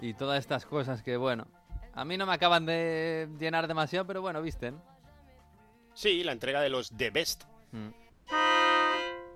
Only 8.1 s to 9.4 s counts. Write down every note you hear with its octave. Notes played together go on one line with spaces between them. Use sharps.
D#4 F4 C5 B5